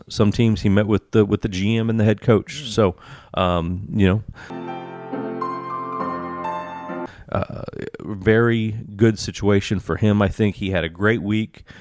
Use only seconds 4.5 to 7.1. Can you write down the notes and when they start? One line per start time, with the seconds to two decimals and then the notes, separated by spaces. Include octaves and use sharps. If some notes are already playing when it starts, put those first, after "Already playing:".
Already playing: C3 F3 A3 C4 G5 A5
4.68 G5
5.12 C3 F3 A3 C4
5.41 C6
5.70 D6
5.92 D6
5.99 F2 F3 C4 C6
6.44 A5
6.89 F3 C4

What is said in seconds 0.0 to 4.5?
Some teams he met with the with the GM and the head coach. So um, you know